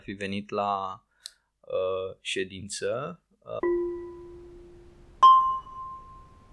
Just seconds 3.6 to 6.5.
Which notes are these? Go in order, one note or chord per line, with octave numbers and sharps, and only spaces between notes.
F4
C6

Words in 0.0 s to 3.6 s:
fi venit la uh, ședință, um,